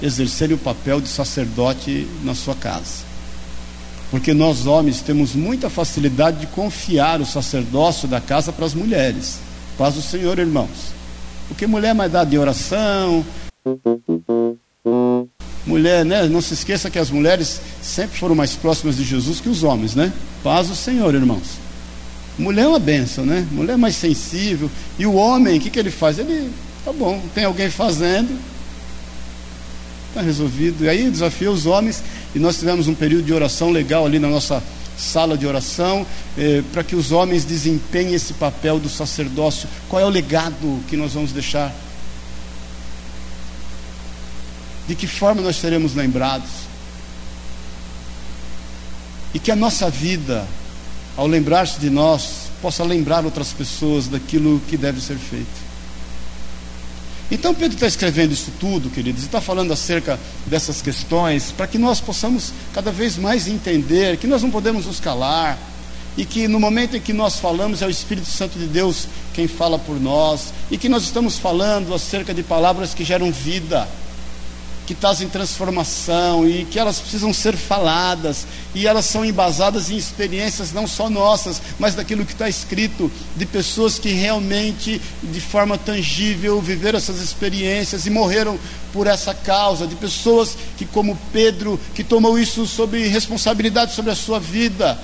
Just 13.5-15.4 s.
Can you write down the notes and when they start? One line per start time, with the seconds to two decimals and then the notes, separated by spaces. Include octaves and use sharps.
13.65 C3
13.86 A#2
14.08 E2
14.29 A#2
14.86 A#2
14.92 B2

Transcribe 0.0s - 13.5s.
exercerem o papel de sacerdote na sua casa. Porque nós homens temos muita facilidade de confiar o sacerdócio da casa para as mulheres. Paz o Senhor, irmãos. Porque mulher é mais dada em oração,